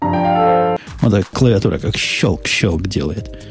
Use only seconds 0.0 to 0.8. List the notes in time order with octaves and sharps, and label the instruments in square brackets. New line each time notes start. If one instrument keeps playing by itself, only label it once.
[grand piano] G2 F3 A#5
G5
F5
A4
C5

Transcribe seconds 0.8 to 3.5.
Вот так клавиатура как щелк-щелк делает.